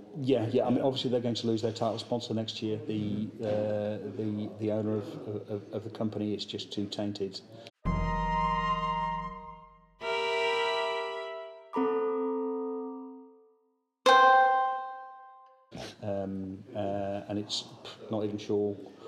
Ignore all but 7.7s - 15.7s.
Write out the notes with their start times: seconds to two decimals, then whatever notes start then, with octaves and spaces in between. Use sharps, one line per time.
7.85 F1 E3 F#3 A#4 D#5 A#5 C6
10.02 G4 A#4 E5 B5
11.73 C4 A4 A#5 B5 D6
14.06 C5 G5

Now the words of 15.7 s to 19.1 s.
um, uh, and it's not even sure